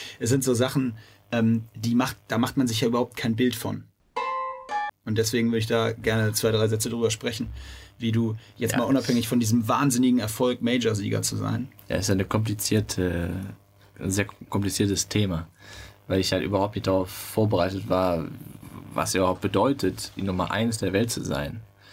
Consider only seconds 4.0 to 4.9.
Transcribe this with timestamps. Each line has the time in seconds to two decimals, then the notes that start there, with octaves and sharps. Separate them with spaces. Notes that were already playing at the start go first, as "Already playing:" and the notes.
4.16 C5 A5 B5 C6
4.69 D5 G#5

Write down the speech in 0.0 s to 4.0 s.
es sind so Sachen, ähm, die macht, da macht man sich ja überhaupt kein Bild von.